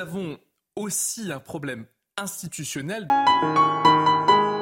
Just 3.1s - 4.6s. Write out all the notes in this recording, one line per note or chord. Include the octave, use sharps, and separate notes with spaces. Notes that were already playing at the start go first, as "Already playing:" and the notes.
Already playing: C#4 G#5
B5
D#3
C#6
D#3 B5
B5
G#3 B5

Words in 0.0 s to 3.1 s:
avons aussi un problème institutionnel